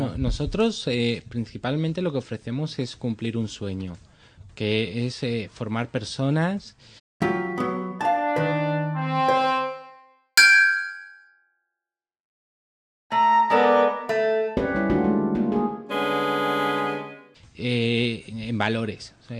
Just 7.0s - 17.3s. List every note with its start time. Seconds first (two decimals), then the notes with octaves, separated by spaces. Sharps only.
7.22 F#3 F4 G4
7.58 F#3 B3
8.01 D4 F5 A5
8.36 D#3 B4
8.95 C4
9.28 C5
10.37 F6 G6 G#6 D7
13.12 A3 A#5
13.50 G#3 B3 A4 A#4 D5
14.09 A3
14.57 C4 C#4 G4 B4 C#5 D5
14.75 G3 E4
14.90 D#3 A3 D4 F4 F#4
15.04 G#3
15.35 A#3 F4
15.52 A#3 G#4
15.88 D3 G3 G#3 B3 C#4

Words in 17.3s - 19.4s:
eh, en valores,